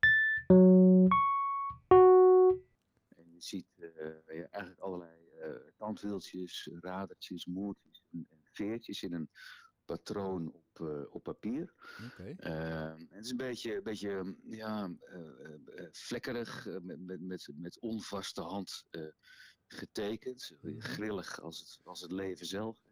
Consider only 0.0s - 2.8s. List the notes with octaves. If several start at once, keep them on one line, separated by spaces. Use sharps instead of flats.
A6
F#3
C#6
F#4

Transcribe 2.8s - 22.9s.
En je ziet ja, eigenlijk allerlei tandwieltjes, radertjes, moertjes en, en veertjes in een patroon op, op papier. Ehm, het is een beetje, een beetje ja, eh, vlekkerig, met, met, met, met onvaste hand getekend. Grillig als het, als het leven zelf.